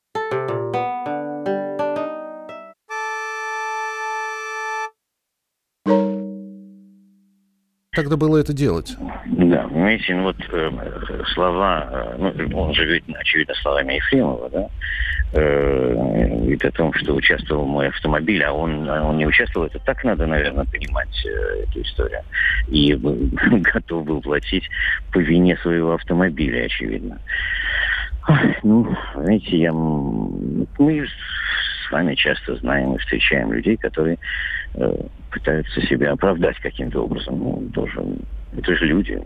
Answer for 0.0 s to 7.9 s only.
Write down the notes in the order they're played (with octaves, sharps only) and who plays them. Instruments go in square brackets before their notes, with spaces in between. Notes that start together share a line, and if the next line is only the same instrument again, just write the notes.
[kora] A4
C3
A#2
B3
D3
G3
D4
D#4
E5
[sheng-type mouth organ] A4 A5 D6
[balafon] G3 D#4 A4 A#4 C#5 A#5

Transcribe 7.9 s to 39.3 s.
тогда было это делать? Да, понимаете, ну вот э, слова, э, ну, он же говорит, очевидно, словами Ефремова, да, э, говорит о том, что участвовал мой автомобиль, а он, а он не участвовал, это так надо, наверное, понимать э, эту историю. И готов был платить по вине своего автомобиля, очевидно. Ну, знаете, я, мы с вами часто знаем и встречаем людей, которые э, пытаются себя оправдать каким-то образом. Ну, тоже это же люди,